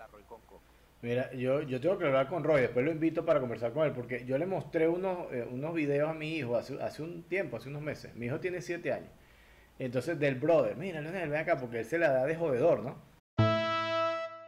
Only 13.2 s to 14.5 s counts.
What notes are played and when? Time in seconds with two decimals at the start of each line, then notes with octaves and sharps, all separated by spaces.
13.39 A2 E4 E5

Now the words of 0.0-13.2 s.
arroz con coco. Mira, yo, yo tengo que hablar con Roy, después lo invito para conversar con él, porque yo le mostré unos, eh, unos videos a mi hijo hace, hace un tiempo, hace unos meses. Mi hijo tiene 7 años. Entonces, del brother, mira, Leonel, ven acá, porque él se la da de jodedor, ¿no?